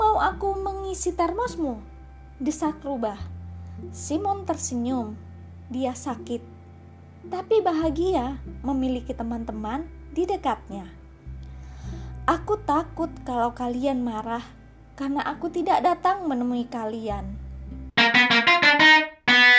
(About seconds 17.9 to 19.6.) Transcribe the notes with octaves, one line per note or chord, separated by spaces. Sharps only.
A#3
B3
A#3
F4
D4
D#4
B3